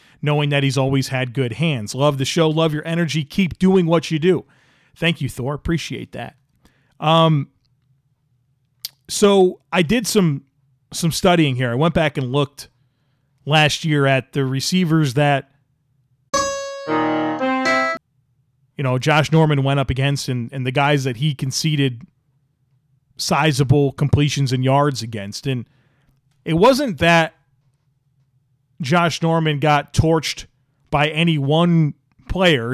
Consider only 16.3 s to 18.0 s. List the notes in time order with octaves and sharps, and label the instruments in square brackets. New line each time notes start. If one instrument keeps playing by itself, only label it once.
[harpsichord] C#5 C#6
[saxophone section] A#2 D#3
C4
[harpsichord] E4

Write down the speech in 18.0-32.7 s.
you know Josh Norman went up against and, and the guys that he conceded sizable completions and yards against. And it wasn't that Josh Norman got torched by any one player.